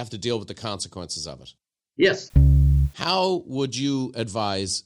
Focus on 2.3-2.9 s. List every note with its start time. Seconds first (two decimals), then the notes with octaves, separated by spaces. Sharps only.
2.36 C#2